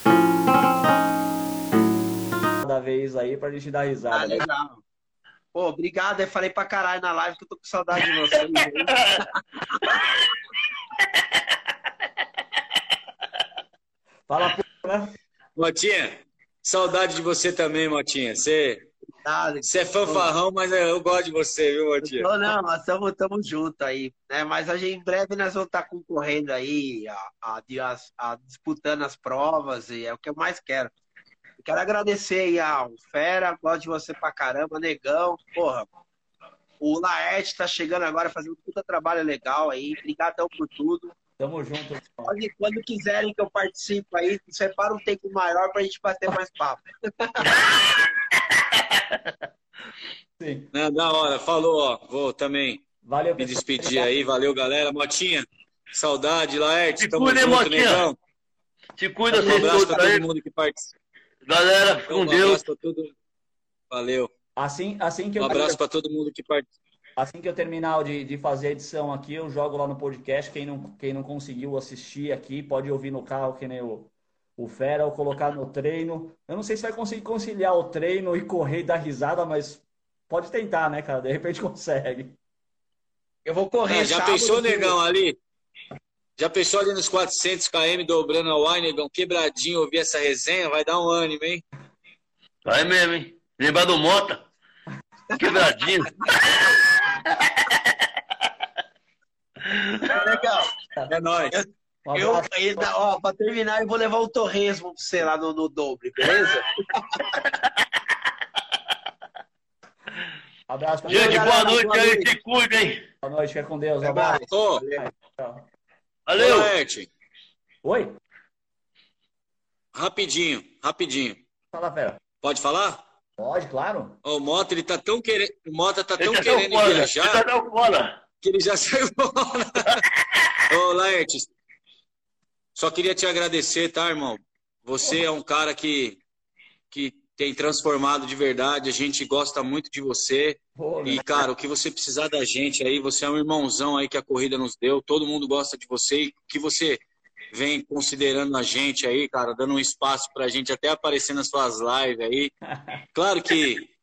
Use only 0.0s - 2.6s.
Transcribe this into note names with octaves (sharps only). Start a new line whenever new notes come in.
A2 F3 C#4
C4
C#4
C4
C#4 D#4
A2 F#3
F4
D#4